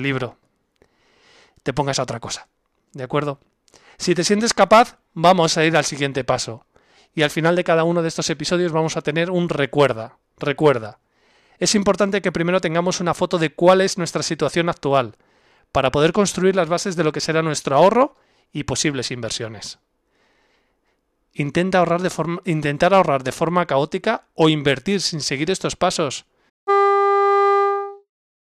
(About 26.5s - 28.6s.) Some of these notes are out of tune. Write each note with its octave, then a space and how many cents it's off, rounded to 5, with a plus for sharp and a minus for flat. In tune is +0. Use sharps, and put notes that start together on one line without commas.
G4 +35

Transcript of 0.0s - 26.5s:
libro. Te pongas a otra cosa. ¿De acuerdo? Si te sientes capaz, vamos a ir al siguiente paso. Y al final de cada uno de estos episodios vamos a tener un recuerda. Recuerda. Es importante que primero tengamos una foto de cuál es nuestra situación actual, para poder construir las bases de lo que será nuestro ahorro y posibles inversiones. Intenta ahorrar de forma, intentar ahorrar de forma caótica o invertir sin seguir estos pasos